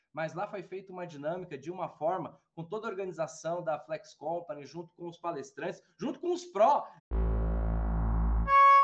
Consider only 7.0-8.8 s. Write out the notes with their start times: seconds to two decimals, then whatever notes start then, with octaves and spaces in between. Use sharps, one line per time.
7.11 A1
8.47 C#5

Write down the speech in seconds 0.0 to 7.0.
Mas lá foi feita uma dinâmica de uma forma, com toda a organização da Flex Company, junto com os palestrantes, junto com os pró.